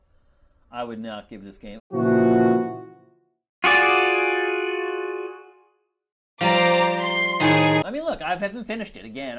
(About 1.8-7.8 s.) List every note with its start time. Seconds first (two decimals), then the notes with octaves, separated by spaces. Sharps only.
1.93 A#2 C#3 E3 F3 E4 F#4
3.64 F4 F#4 G#4 D5
6.41 F3 G3 C5 A#5 D6
6.99 C6
7.40 A2 D#3 D#4 G#4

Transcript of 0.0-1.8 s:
I would not give this game.